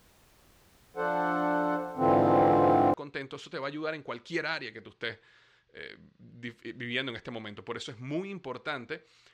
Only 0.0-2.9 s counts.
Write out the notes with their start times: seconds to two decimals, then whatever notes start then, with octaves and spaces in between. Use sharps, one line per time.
0.97 F3 D4 A4 C5 F#5
1.97 G#2 D3 E3 F3 C4